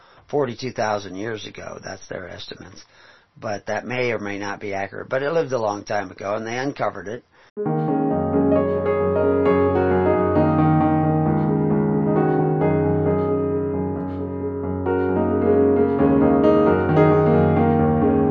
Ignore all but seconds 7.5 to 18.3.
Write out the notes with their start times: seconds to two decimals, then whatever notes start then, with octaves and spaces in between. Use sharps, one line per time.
7.57 G#3
7.65 D#3 A#3
7.88 D#3 G#3 C#4
8.10 F#2 A#3 D#4
8.33 F#2 G#3 C#4
8.52 D#5
8.55 C#3 G#4 C#5
8.78 C#3
8.86 G#4 C#5
9.00 F#2
9.16 A#4 D#5
9.23 C#3
9.45 F#2 G#4 C#5
9.68 C#3
9.75 F#4 A#4
9.91 F#2
10.06 D#4 G#4
10.13 F#2
10.35 D#3 A#3 D#4
10.58 D#3
10.80 D#3
11.03 D#3
11.26 C#2
11.48 C#3
11.71 C#2
11.93 C#3
12.07 D#4
12.15 D#3 C#4 F#4
12.39 D#3
12.61 F#2 D#4 G#4
12.84 F#2
13.05 F#2 D#4 G#4
13.28 C#3
13.51 C#3
13.73 F#2
13.96 F#2
14.19 C#3
14.41 C#3
14.63 F#2
14.86 C#3 F#4 A#4
15.09 F#2
15.16 A#3 D#4
15.31 C#3
15.42 A#3
15.46 G#3 C#4
15.54 C#3
15.76 C#3 A#3
15.98 D#2 G#3 C#4
16.21 D#2 A#3 D#4
16.43 C#3 A#3 D#4
16.66 F#2 F#4 A#4
16.89 D#3
16.96 D#4 G#4
17.12 D#3
17.26 A#3
17.34 F#2
17.56 D#3 A#3
17.79 D#2
18.01 D#3 G#3 C#4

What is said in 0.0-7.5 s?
42,000 years ago. That's their estimates but that may or may not be accurate. But it lived a long time ago, and they uncovered it,